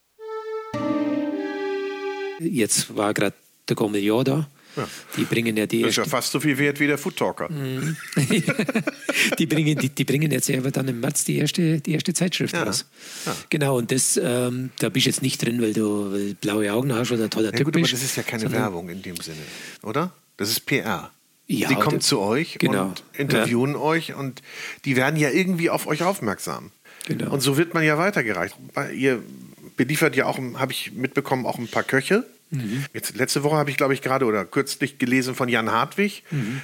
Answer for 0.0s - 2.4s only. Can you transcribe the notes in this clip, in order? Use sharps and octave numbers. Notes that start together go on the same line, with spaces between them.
A4
C4 D4 D#4
G4 G#5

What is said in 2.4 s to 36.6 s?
Jetzt war gerade der Gourmillon da. Ja. Die bringen ja die Das ist ja fast so viel wert wie der Food Talker. Die, bringen, die, die bringen jetzt ja dann im März die erste, die erste Zeitschrift Ja. raus. Ja. Genau, und das, ähm, da bist du jetzt nicht drin, weil du weil blaue Augen hast oder toller Ja Typ gut, aber bist. das ist ja keine Werbung in dem Sinne, oder? Das ist PR. Ja, die kommen zu euch genau. und interviewen euch und die werden ja irgendwie auf euch aufmerksam. Genau. Und so wird man ja weitergereicht. Ihr beliefert ja auch, habe ich mitbekommen, auch ein paar Köche. Mhm. Jetzt, letzte Woche habe ich, glaube ich, gerade oder kürzlich gelesen von Jan Hartwig Mhm.